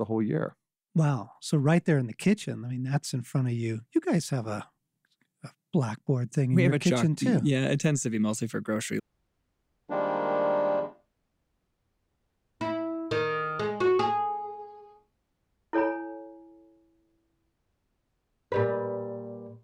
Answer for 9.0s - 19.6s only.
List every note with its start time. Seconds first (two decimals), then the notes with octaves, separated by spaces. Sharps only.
9.90 D#3 F3 G3 G#3 A#3 D4
12.61 E4
13.11 D#3
13.59 G#3
13.80 F#4
13.99 G#4
15.73 E4 A4 C#5 G#5 A#5
18.52 A#2 G3 B4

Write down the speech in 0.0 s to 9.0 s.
the whole year. Wow. So right there in the kitchen, I mean, that's in front of you. You guys have a, a blackboard thing in we your have a kitchen chalk, too. Yeah, it tends to be mostly for grocery